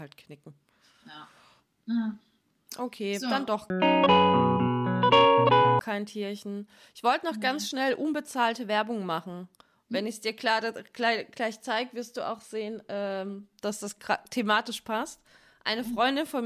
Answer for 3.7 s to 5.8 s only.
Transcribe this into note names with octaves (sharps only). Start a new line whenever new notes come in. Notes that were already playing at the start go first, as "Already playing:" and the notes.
Already playing: F#3
C#4 D#4
C#5
F#2 G#4 B4
B2
B2
F#3
B4
C#4 A#4 C#5
B2
C#5
G#4 B4
B2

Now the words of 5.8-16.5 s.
kein Tierchen. Ich wollte noch ganz schnell unbezahlte Werbung machen. Wenn ich es dir klar, gleich, gleich zeige, wirst du auch sehen, ähm, dass das thematisch passt. Eine Freundin von